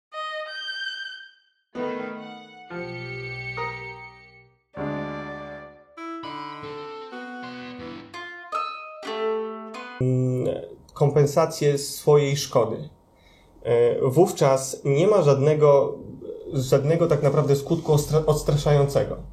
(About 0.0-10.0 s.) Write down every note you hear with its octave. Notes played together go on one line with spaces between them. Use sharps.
D#5
G6
D#3 A3 B3 B4
F#5
B1 F3 G4 C#7
A#4 A#5 D#6
D2 G#3 D4 D5
E4
D3 D#4 B5
C4 A4
B3 F#4
D5 C6
G2 D3 E3
F4
D#5 E6
A3 D4 G4
B3 B4 C6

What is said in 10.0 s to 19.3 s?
kompensację swojej szkody. E, Wówczas nie ma żadnego, żadnego tak naprawdę skutku odstraszającego.